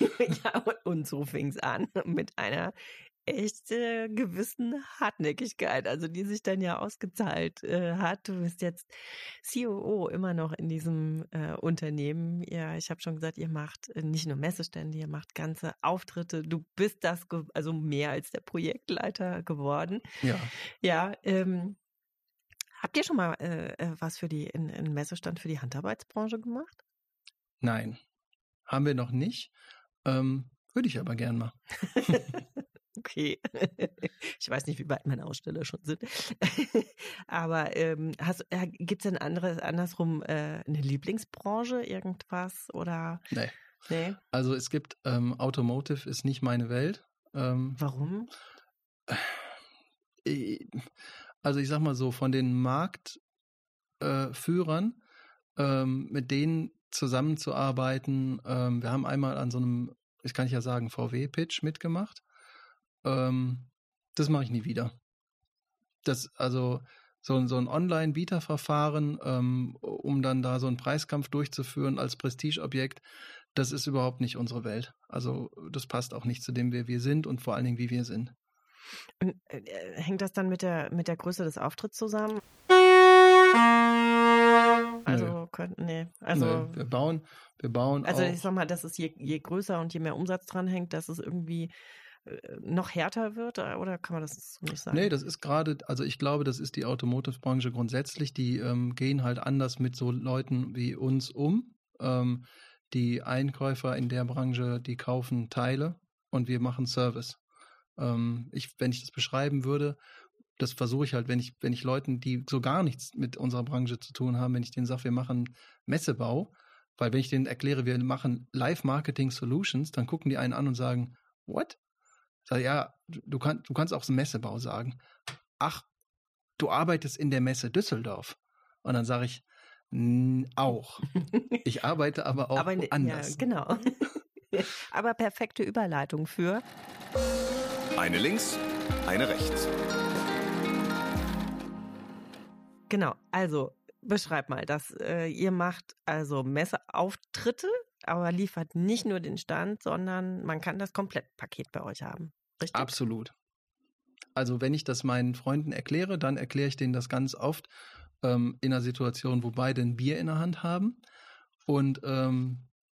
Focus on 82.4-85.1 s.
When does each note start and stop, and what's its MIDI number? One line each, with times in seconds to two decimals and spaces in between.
82.70 83.50 66
83.54 84.98 58